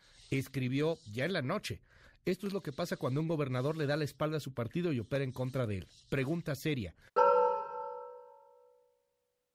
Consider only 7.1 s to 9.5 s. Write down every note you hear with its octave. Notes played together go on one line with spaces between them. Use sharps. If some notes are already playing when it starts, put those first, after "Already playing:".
A#4 B4 C#5 A5 A#5 C6